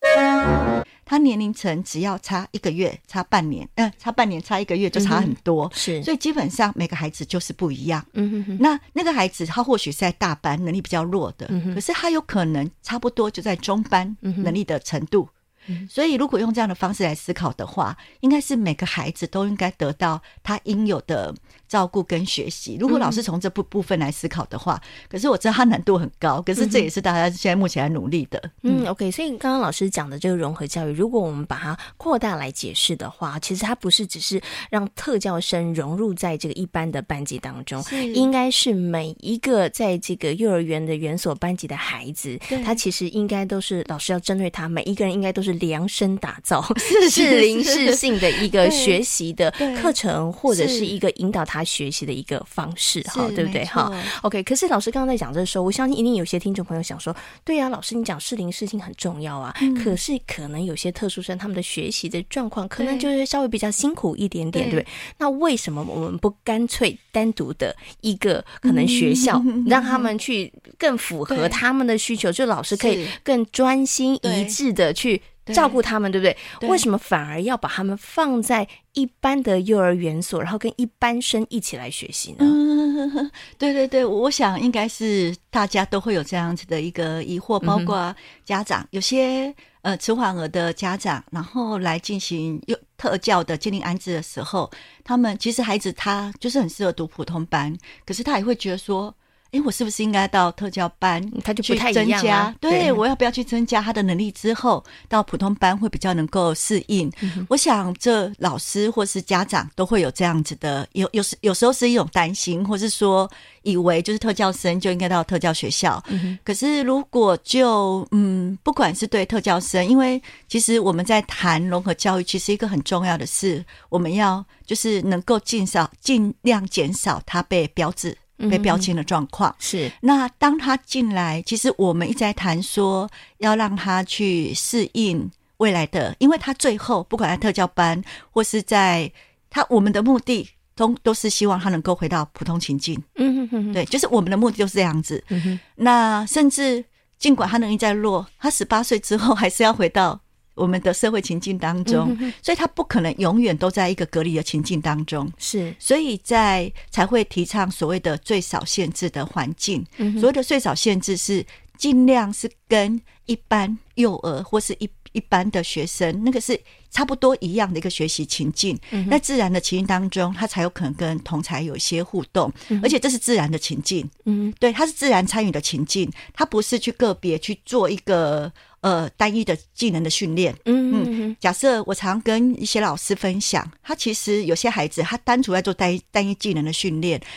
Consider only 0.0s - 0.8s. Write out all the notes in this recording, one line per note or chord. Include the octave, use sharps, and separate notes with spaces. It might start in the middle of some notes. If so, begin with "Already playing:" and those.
C#5 D#5
C#4
D2
A#2